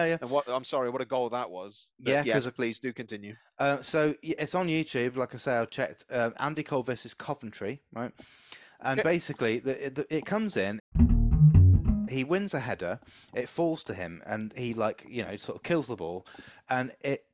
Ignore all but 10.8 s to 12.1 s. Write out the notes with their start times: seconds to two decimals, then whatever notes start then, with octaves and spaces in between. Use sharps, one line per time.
10.95 D#2 E3
11.09 D#1
11.31 D3 D#3
11.54 F#2
11.73 E3 E4
11.85 G3 G#3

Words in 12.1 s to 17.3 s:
He wins a header. It falls to him, and he like you know sort of kills the ball, and it.